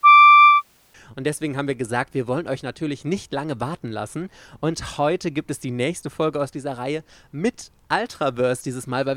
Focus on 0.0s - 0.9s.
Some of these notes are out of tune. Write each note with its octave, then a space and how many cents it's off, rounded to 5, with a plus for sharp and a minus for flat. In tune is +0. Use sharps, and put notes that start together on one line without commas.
D6 +0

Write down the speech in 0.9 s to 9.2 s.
Und deswegen haben wir gesagt, wir wollen euch natürlich nicht lange warten lassen. Und heute gibt es die nächste Folge aus dieser Reihe mit Ultraverse dieses Mal, weil